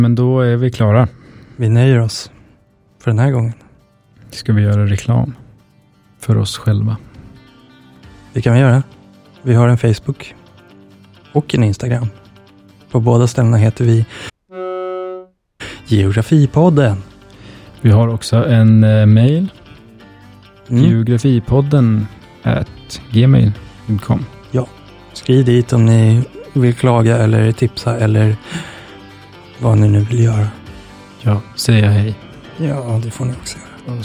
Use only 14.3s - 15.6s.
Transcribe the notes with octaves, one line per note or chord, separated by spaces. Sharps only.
F#3